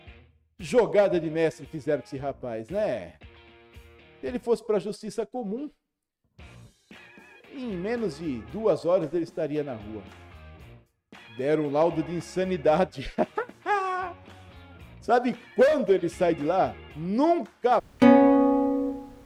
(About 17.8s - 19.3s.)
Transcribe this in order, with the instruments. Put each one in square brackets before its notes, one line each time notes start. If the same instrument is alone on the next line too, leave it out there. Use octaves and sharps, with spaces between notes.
[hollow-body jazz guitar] B3 C#4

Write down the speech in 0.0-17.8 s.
Jogada de mestre fizeram com esse rapaz, né? Se ele fosse para a justiça comum, em menos de duas horas ele estaria na rua. Deram um laudo de insanidade. Sabe quando ele sai de lá? Nunca